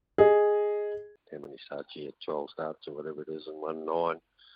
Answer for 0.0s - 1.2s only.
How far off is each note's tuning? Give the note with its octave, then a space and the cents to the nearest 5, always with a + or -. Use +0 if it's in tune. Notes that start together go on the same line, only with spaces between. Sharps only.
G#4 +0 D#5 +0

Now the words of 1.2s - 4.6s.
How many starts? She had twelve starts or whatever it is, and won nine.